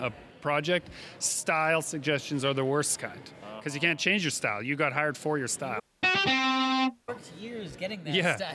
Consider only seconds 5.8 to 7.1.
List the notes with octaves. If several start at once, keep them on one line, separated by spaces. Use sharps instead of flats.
F#4
G4
C4